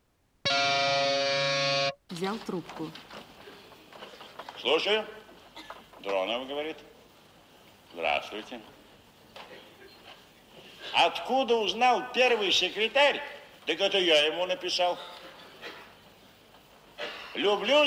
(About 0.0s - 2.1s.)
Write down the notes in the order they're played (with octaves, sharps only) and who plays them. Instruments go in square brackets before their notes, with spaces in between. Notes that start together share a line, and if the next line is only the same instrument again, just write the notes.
[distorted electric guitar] C#5 F5